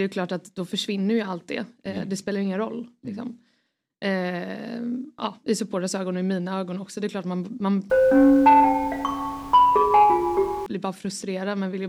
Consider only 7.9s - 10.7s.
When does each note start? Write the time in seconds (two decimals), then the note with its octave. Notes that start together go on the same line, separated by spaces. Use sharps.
7.91 C5
8.11 C#4
8.46 A5
8.63 G5
8.92 F5
9.05 C#6
9.53 B5
9.76 G#4
9.94 G#5
10.10 F4
10.37 G4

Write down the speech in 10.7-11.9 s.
blir bara frustrerad men vill ju